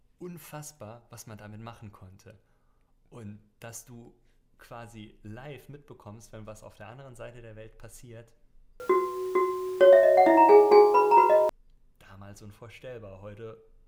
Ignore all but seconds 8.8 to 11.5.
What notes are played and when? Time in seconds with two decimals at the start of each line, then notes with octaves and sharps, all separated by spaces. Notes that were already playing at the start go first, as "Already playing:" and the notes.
Already playing: B4
8.89 F#4
9.35 F#4
9.80 F#4 C#5
9.93 E5
10.03 D#5
10.17 F#5
10.26 D#4 E4 E5
10.37 A#5
10.49 G#4 G#5
10.71 F#4 G#4 G#5
10.94 B4 B5
11.11 A#5
11.17 F#4 B4 B5
11.30 D#5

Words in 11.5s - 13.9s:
damals unvorstellbar. Heute,